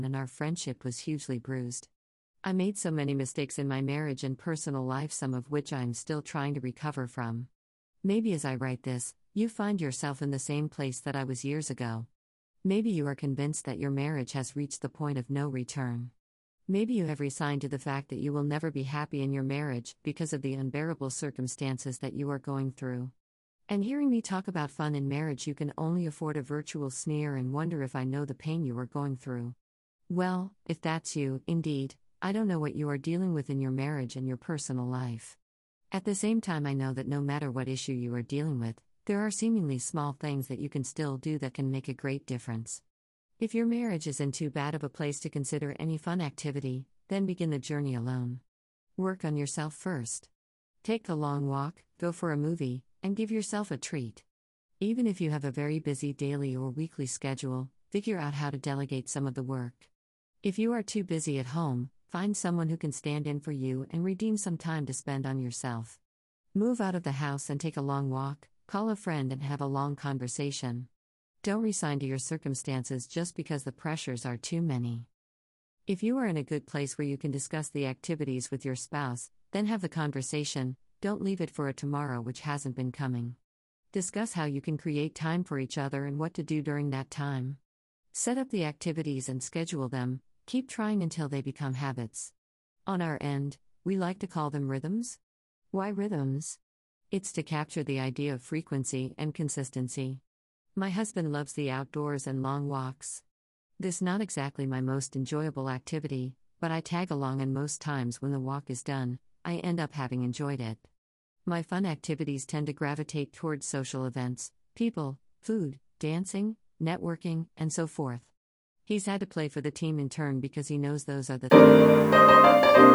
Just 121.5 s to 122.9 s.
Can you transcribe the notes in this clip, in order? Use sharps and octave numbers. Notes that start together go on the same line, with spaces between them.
G1 G2 D#3 A3 C4 A#4 D5
C5 D#5
C5 D#5
D5 F5
D5
C3 G3 A#3 D4 C5 D#5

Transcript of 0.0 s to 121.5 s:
and our friendship was hugely bruised. I made so many mistakes in my marriage and personal life, some of which I am still trying to recover from. Maybe as I write this, you find yourself in the same place that I was years ago. Maybe you are convinced that your marriage has reached the point of no return. Maybe you have resigned to the fact that you will never be happy in your marriage because of the unbearable circumstances that you are going through. And hearing me talk about fun in marriage, you can only afford a virtual sneer and wonder if I know the pain you are going through. Well, if that's you, indeed, I don't know what you are dealing with in your marriage and your personal life. At the same time, I know that no matter what issue you are dealing with, there are seemingly small things that you can still do that can make a great difference. If your marriage is in too bad of a place to consider any fun activity, then begin the journey alone. Work on yourself first. Take the long walk, go for a movie, and give yourself a treat. Even if you have a very busy daily or weekly schedule, figure out how to delegate some of the work. If you are too busy at home, find someone who can stand in for you and redeem some time to spend on yourself. Move out of the house and take a long walk, Call a friend and have a long conversation. Don't resign to your circumstances just because the pressures are too many. If you are in a good place where you can discuss the activities with your spouse, then have the conversation, don't leave it for a tomorrow which hasn't been coming. Discuss how you can create time for each other and what to do during that time. Set up the activities and schedule them, keep trying until they become habits. On our end, we like to call them rhythms. Why rhythms? It's to capture the idea of frequency and consistency. My husband loves the outdoors and long walks. This not exactly my most enjoyable activity, but I tag along and most times when the walk is done, I end up having enjoyed it. My fun activities tend to gravitate towards social events, people, food, dancing, networking, and so forth. He's had to play for the team in turn because he knows those are the